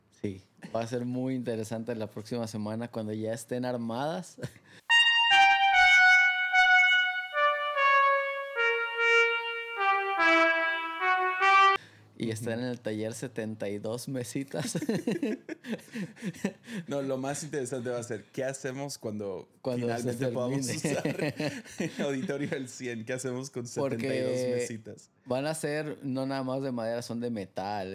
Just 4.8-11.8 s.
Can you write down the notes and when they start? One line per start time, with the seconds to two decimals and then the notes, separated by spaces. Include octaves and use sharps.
4.90 A#5
5.31 G5
5.73 F#5
6.53 F#5
7.35 D5
7.76 C#5
8.57 A#4
8.97 A#4
9.78 G4
10.19 E4
11.01 F#4
11.41 G4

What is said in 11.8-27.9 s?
y estén en el taller 72 mesitas. No, lo más interesante va a ser, ¿qué hacemos cuando, Cuando finalmente podamos usar el auditorio del 100? ¿Qué hacemos con 72 Porque mesitas? van a ser no nada más de madera, son de metal.